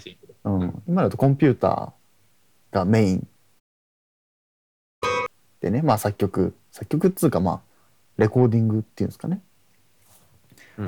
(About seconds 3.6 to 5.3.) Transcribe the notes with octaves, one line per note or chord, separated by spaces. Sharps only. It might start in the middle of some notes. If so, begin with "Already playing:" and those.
C4 B4 C#6 D#6